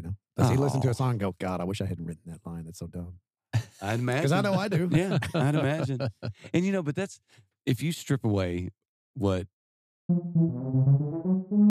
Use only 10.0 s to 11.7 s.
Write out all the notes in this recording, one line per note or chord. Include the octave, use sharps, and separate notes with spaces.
F3
E3
B2
C3
C3
C#3
D3
E3
F#3
G#3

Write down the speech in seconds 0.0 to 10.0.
You know, does he listen to Oh. a song and go, "God, I wish I hadn't written that line. That's so dumb." I'd imagine Because I know I do. yeah, I'd imagine. And you know, but that's if you strip away what